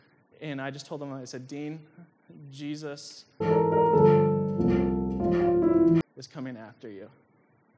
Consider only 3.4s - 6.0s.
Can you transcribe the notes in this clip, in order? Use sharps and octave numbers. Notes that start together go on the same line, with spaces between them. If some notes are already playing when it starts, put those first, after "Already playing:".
Already playing: G#2 E3 A4
A#4
A#4
G2 D3 F3 A4
C2 A#2 F3
G#2 F3 F4
F4
E4
E3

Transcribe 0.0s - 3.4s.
And I just told him, I said, Dean, Jesus